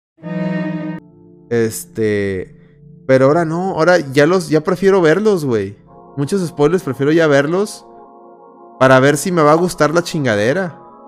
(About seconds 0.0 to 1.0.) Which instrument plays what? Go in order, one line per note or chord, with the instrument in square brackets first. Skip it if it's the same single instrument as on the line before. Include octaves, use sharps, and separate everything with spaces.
[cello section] E3 F#3 D#4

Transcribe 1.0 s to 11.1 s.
Este, pero ahora no, ahora ya los, ya prefiero verlos, güey. Muchos spoilers prefiero ya verlos para ver si me va a gustar la chingadera.